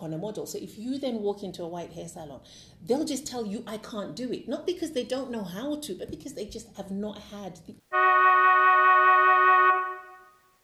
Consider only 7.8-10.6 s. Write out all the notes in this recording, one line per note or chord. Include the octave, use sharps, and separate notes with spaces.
F#4 D#5